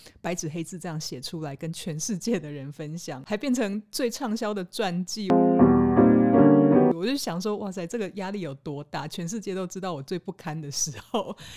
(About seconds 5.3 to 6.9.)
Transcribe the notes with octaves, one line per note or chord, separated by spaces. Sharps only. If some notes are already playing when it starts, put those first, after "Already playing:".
Already playing: F3 G#3 C4
E2 B2 G3
A#2 G3 C4 D#4
D3 G3 A#3 C#4
D#3 F#3 B3 D#4 G4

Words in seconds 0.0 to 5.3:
白纸黑字这样写出来，跟全世界的人分享，还变成最畅销的传记。